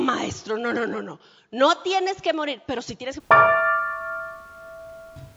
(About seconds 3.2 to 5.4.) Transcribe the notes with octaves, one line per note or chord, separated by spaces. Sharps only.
E5 C#6 D6 F6 A6 D7